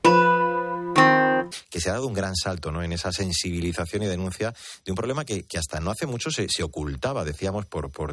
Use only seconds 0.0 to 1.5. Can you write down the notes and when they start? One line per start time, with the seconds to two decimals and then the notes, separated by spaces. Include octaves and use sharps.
0.04 F3 B4 B5 E7
0.96 D#3 C4